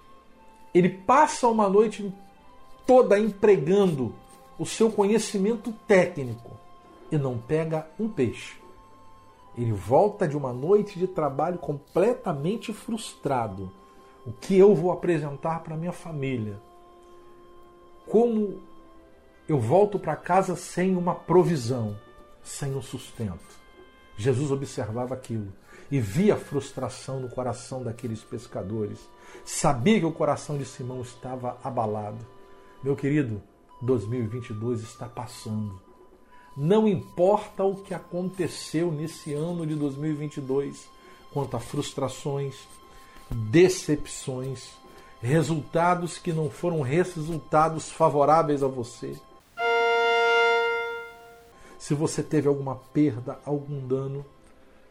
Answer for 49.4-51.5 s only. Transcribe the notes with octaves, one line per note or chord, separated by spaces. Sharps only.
A#4 F5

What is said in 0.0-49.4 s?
Ele passa uma noite toda empregando o seu conhecimento técnico e não pega um peixe. Ele volta de uma noite de trabalho completamente frustrado. O que eu vou apresentar para minha família? Como eu volto para casa sem uma provisão, sem um sustento. Jesus observava aquilo e via a frustração no coração daqueles pescadores. Sabia que o coração de Simão estava abalado. Meu querido, 2022 está passando. Não importa o que aconteceu nesse ano de 2022, quanto a frustrações, decepções, resultados que não foram resultados favoráveis a você,